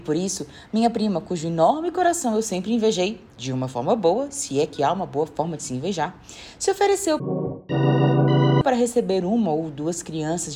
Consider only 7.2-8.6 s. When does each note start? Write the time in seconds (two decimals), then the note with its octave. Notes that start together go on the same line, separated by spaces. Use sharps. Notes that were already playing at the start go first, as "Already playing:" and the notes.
Already playing: C3 D#3 F#3
7.69 C#3 E3 G3 B3 A#5
8.28 B5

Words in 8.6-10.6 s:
para receber uma ou duas crianças